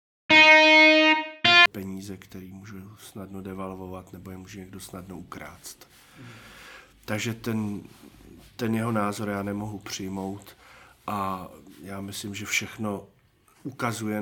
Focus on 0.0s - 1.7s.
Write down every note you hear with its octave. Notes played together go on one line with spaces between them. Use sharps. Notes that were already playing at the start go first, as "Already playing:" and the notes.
D#4
F4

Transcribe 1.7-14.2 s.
peníze, které můžu snadno devalvovat nebo je může někdo snadno ukrást. Mm. Takže ten, ten jeho názor já nemohu přijmout a já myslím, že všechno ukazuje